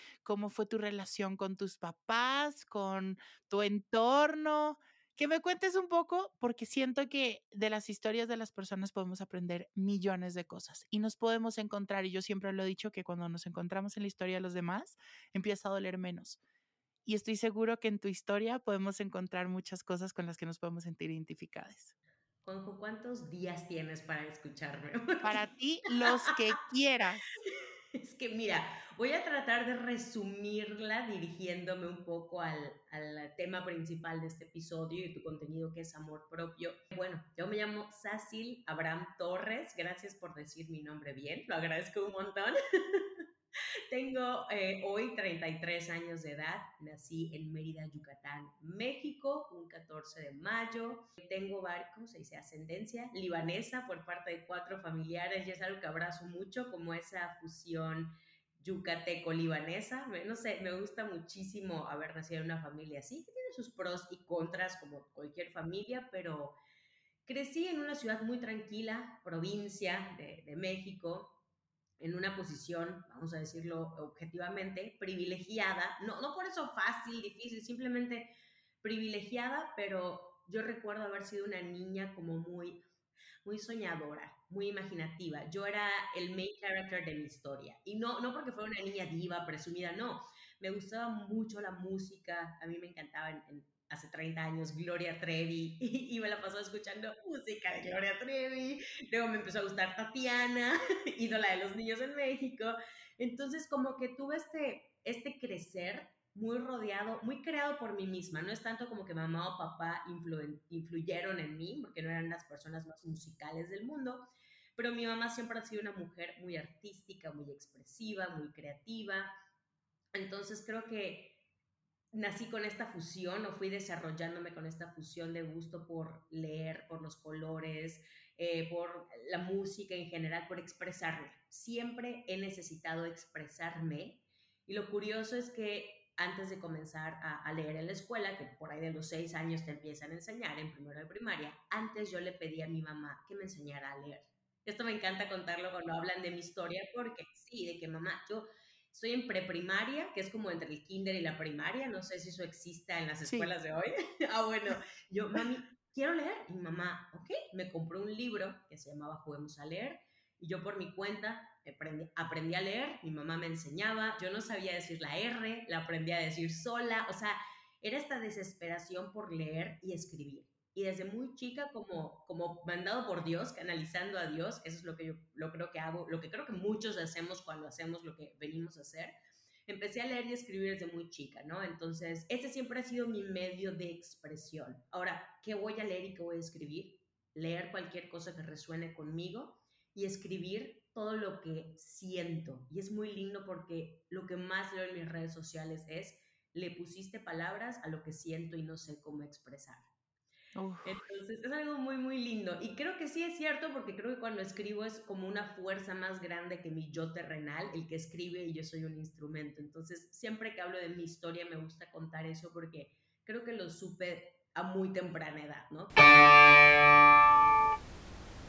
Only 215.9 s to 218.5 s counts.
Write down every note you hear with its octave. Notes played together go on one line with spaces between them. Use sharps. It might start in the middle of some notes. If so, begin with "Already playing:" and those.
A4 D5